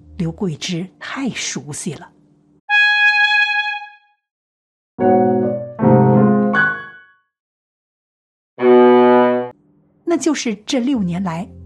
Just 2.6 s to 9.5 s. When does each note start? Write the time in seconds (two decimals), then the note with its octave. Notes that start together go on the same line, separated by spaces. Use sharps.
2.68 G#5
4.98 G#2 B2 C#5 F#5
5.43 D5
5.79 G#2 C3 F3 A3
6.13 G#3 C4 F4
6.53 C#6 F#6 G#6
8.60 B2